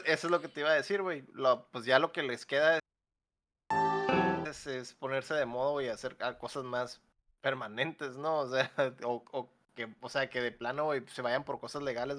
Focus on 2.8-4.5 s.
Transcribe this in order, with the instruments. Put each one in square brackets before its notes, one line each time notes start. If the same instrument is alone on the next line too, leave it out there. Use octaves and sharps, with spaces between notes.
[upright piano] A1 [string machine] G4 [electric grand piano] A5
[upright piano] E1 E4 F#6 [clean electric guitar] F#3 C4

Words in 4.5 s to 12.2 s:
es, es ponerse de modo y hacer cosas más permanentes, ¿no? O sea, o, o que, o sea, que de plano, güey, se vayan por cosas legales,